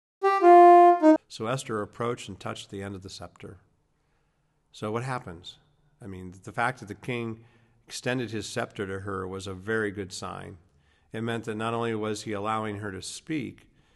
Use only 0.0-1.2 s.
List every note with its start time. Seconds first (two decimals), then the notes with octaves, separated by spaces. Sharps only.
0.23 G4
0.42 F4
1.02 D#4